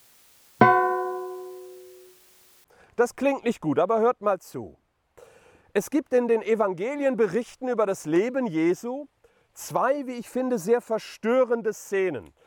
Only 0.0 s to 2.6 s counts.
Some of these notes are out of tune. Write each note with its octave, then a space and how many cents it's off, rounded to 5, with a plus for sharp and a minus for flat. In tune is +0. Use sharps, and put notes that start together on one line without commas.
F#4 -10 B4 +45 F#5 -40